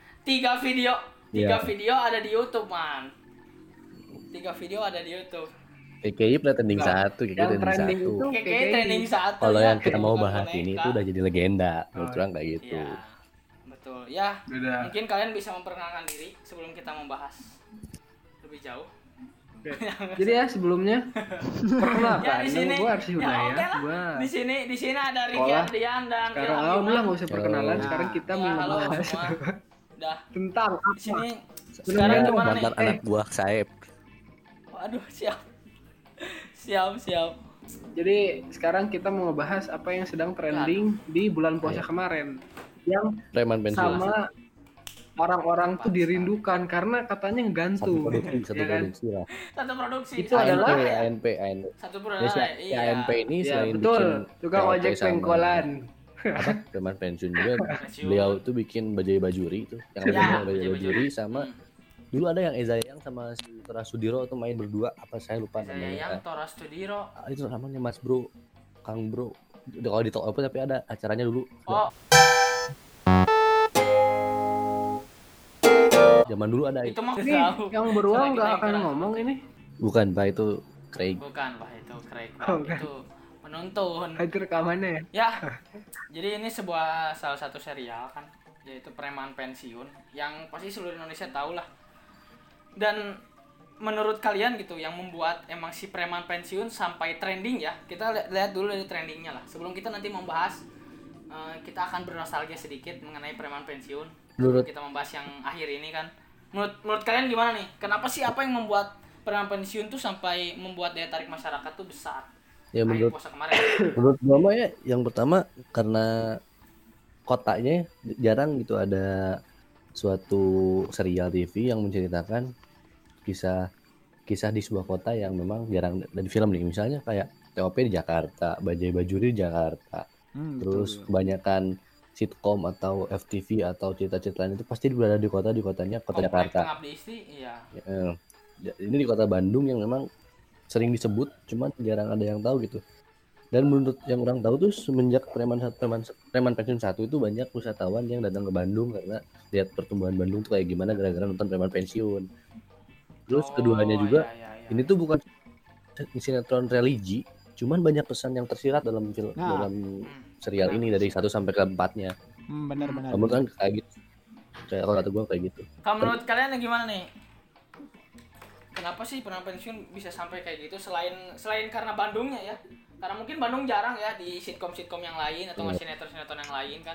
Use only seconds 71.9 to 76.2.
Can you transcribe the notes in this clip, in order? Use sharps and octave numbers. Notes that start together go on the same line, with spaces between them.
B4 E5 G5 A5
F#2
A4
G#2 G#3 C4 G#4
A3 B3 C4 E4 G#4 A#4
D2 F3 B3 F4 A#4 D5